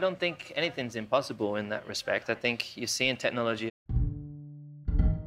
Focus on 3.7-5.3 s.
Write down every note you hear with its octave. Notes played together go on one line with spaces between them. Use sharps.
B2
D3
D3
D#3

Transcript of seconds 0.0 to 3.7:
don't think anything's impossible in that respect. I think you're seeing technology